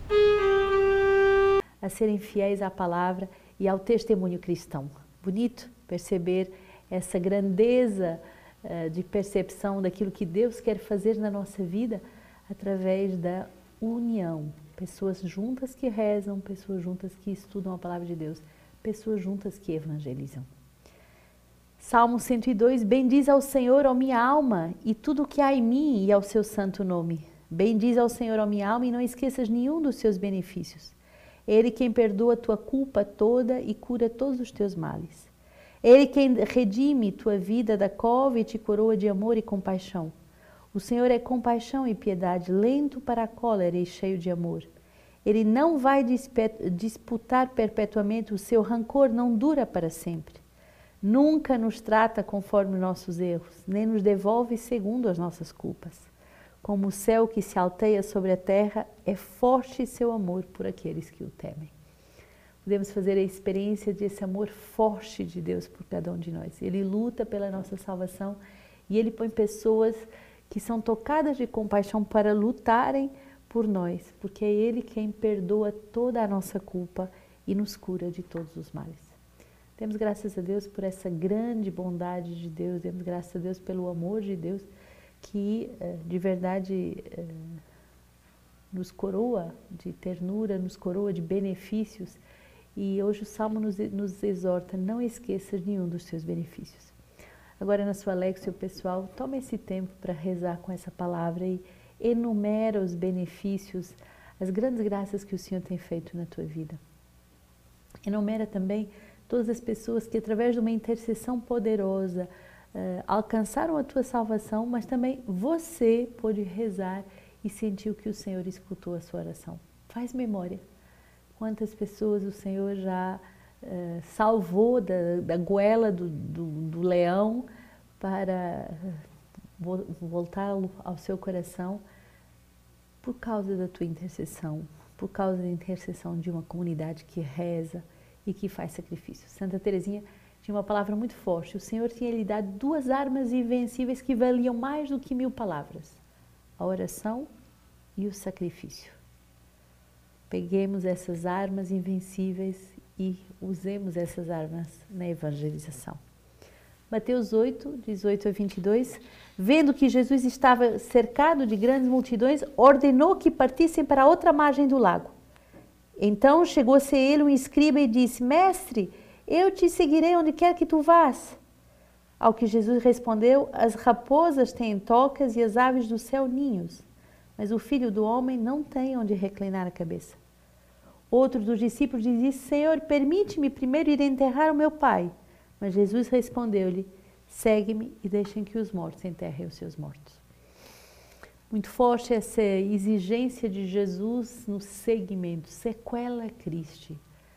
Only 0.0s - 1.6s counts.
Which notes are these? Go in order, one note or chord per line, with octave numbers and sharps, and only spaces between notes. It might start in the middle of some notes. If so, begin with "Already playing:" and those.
G#4
G4
G4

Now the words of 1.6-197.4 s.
a serem fiéis à palavra e ao testemunho cristão. Bonito perceber essa grandeza é, de percepção daquilo que Deus quer fazer na nossa vida através da união. Pessoas juntas que rezam, pessoas juntas que estudam a palavra de Deus, pessoas juntas que evangelizam. Salmo 102: Bendiz ao Senhor, ó minha alma, e tudo o que há em mim e ao seu santo nome. Bendiz ao Senhor, ó minha alma, e não esqueças nenhum dos seus benefícios. Ele quem perdoa a tua culpa toda e cura todos os teus males. Ele quem redime tua vida da cova e te coroa de amor e compaixão. O Senhor é compaixão e piedade, lento para a cólera e cheio de amor. Ele não vai disputar perpetuamente, o seu rancor não dura para sempre. Nunca nos trata conforme nossos erros, nem nos devolve segundo as nossas culpas. Como o céu que se alteia sobre a terra, é forte seu amor por aqueles que o temem. Podemos fazer a experiência desse amor forte de Deus por cada um de nós. Ele luta pela nossa salvação e ele põe pessoas que são tocadas de compaixão para lutarem por nós, porque é Ele quem perdoa toda a nossa culpa e nos cura de todos os males. Temos graças a Deus por essa grande bondade de Deus, temos graças a Deus pelo amor de Deus que eh, de verdade eh, nos coroa de ternura, nos coroa de benefícios. E hoje o Salmo nos, nos exorta: não esqueças nenhum dos seus benefícios. Agora, na sua Lexio pessoal, tome esse tempo para rezar com essa palavra e enumera os benefícios, as grandes graças que o Senhor tem feito na tua vida. Enumera também todas as pessoas que, através de uma intercessão poderosa, uh, alcançaram a tua salvação, mas também você pôde rezar e sentiu que o Senhor escutou a sua oração. Faz memória. Quantas pessoas o Senhor já uh, salvou da, da goela do, do, do leão para voltá-lo ao seu coração por causa da tua intercessão, por causa da intercessão de uma comunidade que reza, e que faz sacrifício. Santa Teresinha tinha uma palavra muito forte. O Senhor tinha lhe dado duas armas invencíveis que valiam mais do que mil palavras: a oração e o sacrifício. Peguemos essas armas invencíveis e usemos essas armas na evangelização. Mateus 8, 18 a 22. Vendo que Jesus estava cercado de grandes multidões, ordenou que partissem para a outra margem do lago. Então chegou-se ele um escriba e disse: Mestre, eu te seguirei onde quer que tu vás. Ao que Jesus respondeu: As raposas têm tocas e as aves do céu ninhos, mas o filho do homem não tem onde reclinar a cabeça. Outro dos discípulos disse: Senhor, permite-me primeiro ir enterrar o meu pai. Mas Jesus respondeu-lhe: Segue-me e deixem que os mortos enterrem os seus mortos muito forte essa exigência de Jesus no segmento, sequela Cristo,